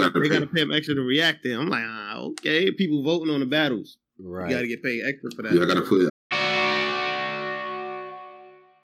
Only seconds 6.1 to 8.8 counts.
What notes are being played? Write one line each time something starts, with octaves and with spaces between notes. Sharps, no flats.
F#4 D5